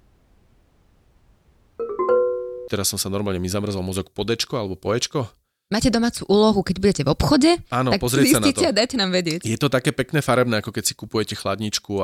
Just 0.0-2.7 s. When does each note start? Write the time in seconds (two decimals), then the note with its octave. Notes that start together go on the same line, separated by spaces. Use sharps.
1.80 A#4
1.89 G#4
1.99 F#4
2.09 B4